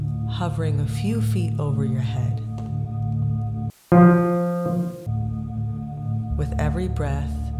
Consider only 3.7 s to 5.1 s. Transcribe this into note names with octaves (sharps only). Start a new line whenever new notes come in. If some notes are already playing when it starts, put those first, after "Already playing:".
F3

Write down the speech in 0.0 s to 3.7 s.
hovering a few feet over your head.